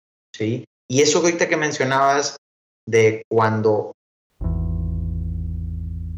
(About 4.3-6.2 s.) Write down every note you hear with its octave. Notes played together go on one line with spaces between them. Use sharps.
G#1 E2